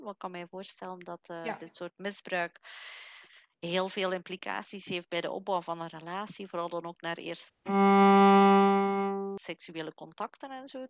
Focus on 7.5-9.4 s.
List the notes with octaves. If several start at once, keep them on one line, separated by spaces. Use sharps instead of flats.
G3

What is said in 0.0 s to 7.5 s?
Want ik kan mij voorstellen dat uh, ja. dit soort misbruik heel veel implicaties heeft bij de opbouw van een relatie, vooral dan ook naar eerste